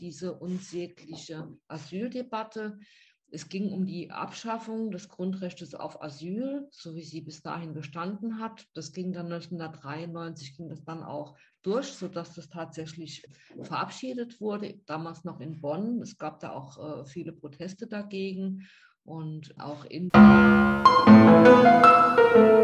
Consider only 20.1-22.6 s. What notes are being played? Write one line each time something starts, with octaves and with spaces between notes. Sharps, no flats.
C#2
C6
A2
E3
B3
F5
E6
A#4
A3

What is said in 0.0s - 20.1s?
diese unsägliche Asyldebatte. Es ging um die Abschaffung des Grundrechts auf Asyl, so wie sie bis dahin bestanden hat. Das ging dann 1993, ging das dann auch durch, sodass das tatsächlich verabschiedet wurde, damals noch in Bonn. Es gab da auch äh, viele Proteste dagegen. Und auch in